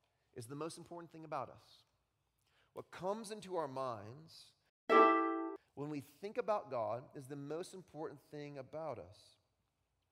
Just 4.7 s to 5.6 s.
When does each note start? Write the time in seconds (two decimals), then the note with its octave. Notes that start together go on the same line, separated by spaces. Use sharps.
4.89 E4 G4 A4 E5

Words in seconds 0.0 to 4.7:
is the most important thing about us. What comes into our minds